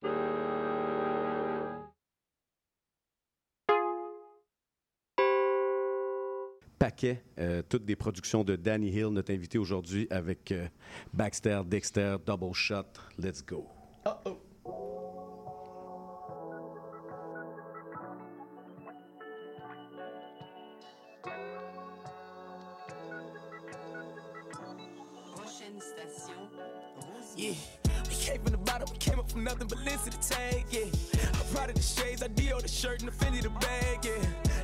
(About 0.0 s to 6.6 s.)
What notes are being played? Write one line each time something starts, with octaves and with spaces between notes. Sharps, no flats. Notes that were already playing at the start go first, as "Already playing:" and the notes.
D#2 A2 G3 G4 G#4
F4 G#4
G4 C5 B5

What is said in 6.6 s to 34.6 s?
Paquet, euh, toutes des productions de Danny Hill, notre invité aujourd'hui avec euh, Baxter, Dexter, Double Shot. Let's go. Prochaine station. Yeah, we came from the bottom, we came up from nothing but listen to tag, yeah. I'm proud of the shades, I deal the shirt and the Fendi the bag, yeah.